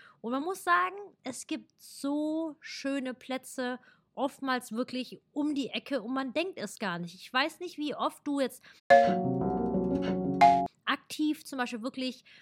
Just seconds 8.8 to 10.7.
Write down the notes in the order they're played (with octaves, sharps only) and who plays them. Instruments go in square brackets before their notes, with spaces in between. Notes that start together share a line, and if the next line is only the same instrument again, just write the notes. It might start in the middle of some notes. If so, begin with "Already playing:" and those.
[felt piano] A#3 [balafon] C#5 F5
[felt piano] F#3
C3
C2
A#3
F#3
C#4
F#3
C#3
[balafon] F5 G#5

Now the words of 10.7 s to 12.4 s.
aktiv zum Beispiel wirklich